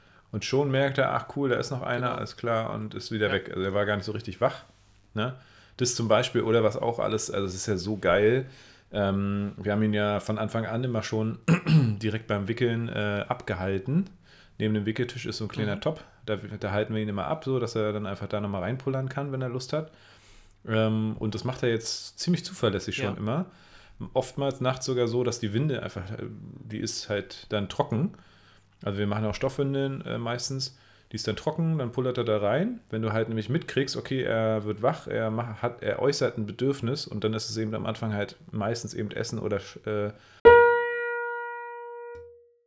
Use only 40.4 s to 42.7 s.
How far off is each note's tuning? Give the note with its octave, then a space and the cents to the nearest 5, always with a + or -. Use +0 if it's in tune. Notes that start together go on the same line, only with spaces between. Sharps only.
A#4 +35